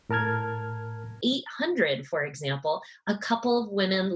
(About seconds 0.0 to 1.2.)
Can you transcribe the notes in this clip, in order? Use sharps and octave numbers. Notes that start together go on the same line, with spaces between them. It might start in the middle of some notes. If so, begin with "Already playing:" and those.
A2 A#4 A5 F6 G#6